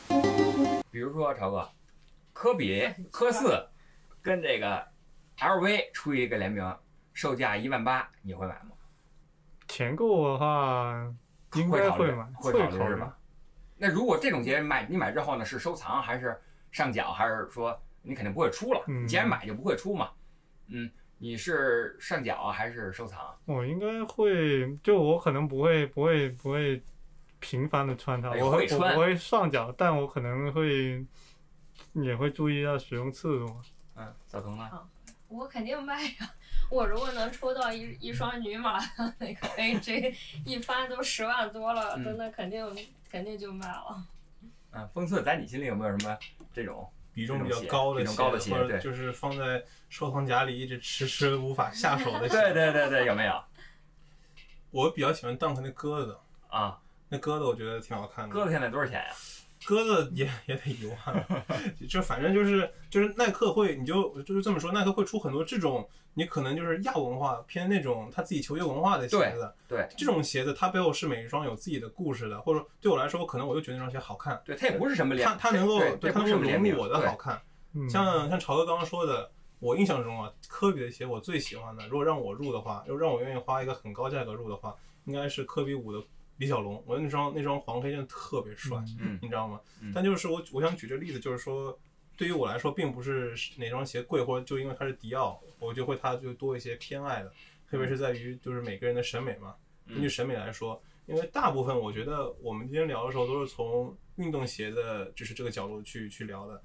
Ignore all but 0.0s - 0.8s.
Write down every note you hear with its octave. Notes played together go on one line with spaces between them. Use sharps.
C#4 F4
G4
D#4 G4
C#4
F4